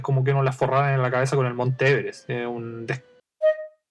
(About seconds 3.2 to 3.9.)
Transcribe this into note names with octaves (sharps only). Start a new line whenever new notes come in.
D#5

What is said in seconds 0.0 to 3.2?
es como que uno la forraran en la cabeza con el Monte Everest. Es un, es